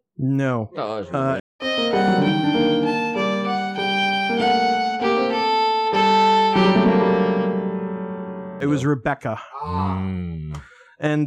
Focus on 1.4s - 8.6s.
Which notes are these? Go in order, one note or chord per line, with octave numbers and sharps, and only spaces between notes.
C4 D#5
A#3
G3 F#5
F#3
D3
D#3 G5
D#3
D4
A#3
A5
G3 D5
F#5
G3 G5
A#3
A3 F#5
A#3 G4
C4
A4
G3 A4
F#3 G4
G3
A3
A3 A#3
G3